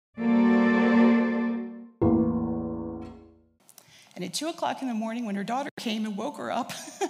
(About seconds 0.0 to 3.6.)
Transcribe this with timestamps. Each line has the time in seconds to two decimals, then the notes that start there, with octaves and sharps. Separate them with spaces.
0.19 G3 A#3 F#4 A4 C5 D5
2.02 A1 E2 E3 A#3